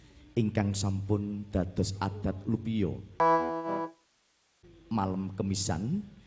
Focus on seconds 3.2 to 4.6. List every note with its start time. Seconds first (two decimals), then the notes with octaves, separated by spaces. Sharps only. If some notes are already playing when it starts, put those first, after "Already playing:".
Already playing: E3 E4
3.38 E2
3.67 B2 G3